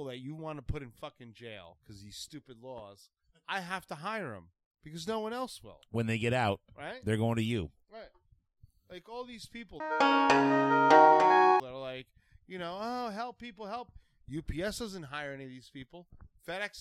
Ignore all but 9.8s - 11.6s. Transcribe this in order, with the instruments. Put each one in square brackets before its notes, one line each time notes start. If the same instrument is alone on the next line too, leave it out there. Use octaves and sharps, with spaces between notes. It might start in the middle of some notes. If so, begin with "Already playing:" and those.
Already playing: [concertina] D#4
A#4
[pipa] C#4
[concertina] D#4
[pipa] C#3 [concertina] D#4
[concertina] D#5
A#4
[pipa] D#3 [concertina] F#4
[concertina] F#4
[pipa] F#3
[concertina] G#5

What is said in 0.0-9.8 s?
that you want to put in fucking jail because these stupid laws, I have to hire them because no one else will, When they get out, right? they're going to you. Right. Like all these people